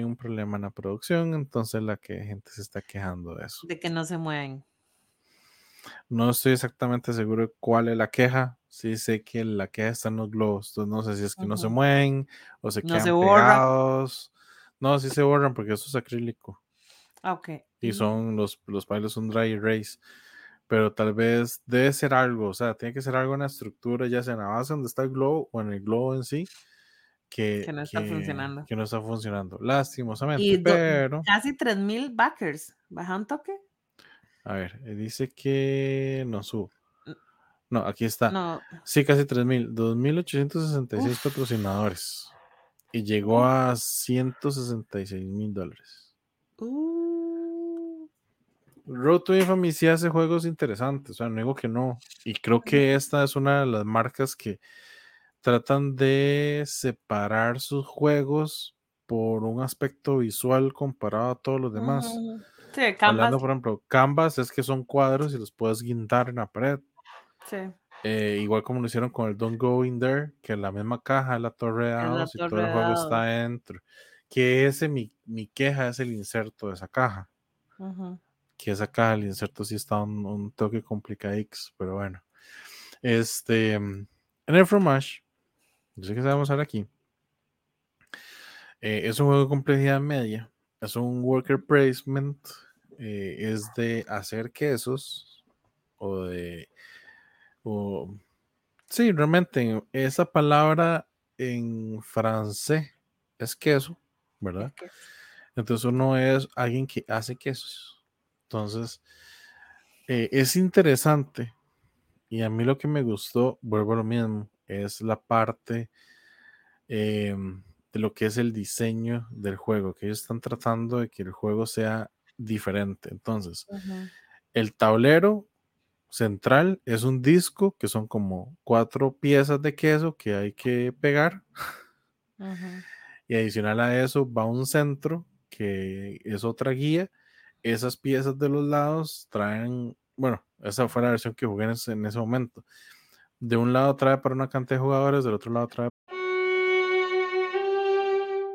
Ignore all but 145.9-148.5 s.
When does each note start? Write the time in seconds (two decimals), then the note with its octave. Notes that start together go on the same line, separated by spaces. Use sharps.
146.11 F#4
147.54 G4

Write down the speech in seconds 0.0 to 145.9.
un problema en la producción, entonces la que gente se está quejando de eso. De que no se mueven. No estoy exactamente seguro de cuál es la queja. Sí sé que la queja está en los globos. Entonces no sé si es que no se mueven o se quedan pegados. No, sí se borran porque eso es acrílico. Ah, ok. Y son los, los bailes son dry erase. Pero tal vez debe ser algo, o sea, tiene que ser algo en la estructura, ya sea en la base donde está el globo o en el globo en sí, que, que no está funcionando. Que no está funcionando, lastimosamente. pero... Casi 3000 backers. ¿Baja un toque? A ver, eh, dice que no subo. No, aquí está. Sí, casi 3000. 2866 patrocinadores. Y llegó a 166 mil dólares. Uh. Road to Infamy sí hace juegos interesantes, o sea, no digo que no. Y creo que esta es una de las marcas que tratan de separar sus juegos por un aspecto visual comparado a todos los demás. Sí, Hablando, por ejemplo, Canvas es que son cuadros y los puedes guindar en la pared. Sí. Eh, igual como lo hicieron con el Don't Go In There, que en la misma caja la torre y todo el juego está dentro. Que ese, mi, mi, queja es el inserto de esa caja. Que esa caja, el inserto sí está un, un toque complicadix, pero bueno. Este, en el Fromage, yo sé que sabemos ahora aquí. Eh, es un juego de complejidad media. Es un worker placement. Eh, es de hacer quesos o de sí, realmente esa palabra en francés es queso, ¿verdad? Entonces uno es alguien que hace quesos. Entonces, eh, es interesante. Y a mí lo que me gustó, vuelvo a lo mismo, es la parte em, de lo que es el diseño del juego, que ellos están tratando de que el juego sea diferente. Entonces, el tablero central es un disco que son como cuatro piezas de queso que hay que pegar. Y adicional a eso va un centro que es otra guía. Esas piezas de los lados traen, bueno, esa fue la versión que jugué en ese, momento. De un lado trae para una cantidad de jugadores, del otro lado trae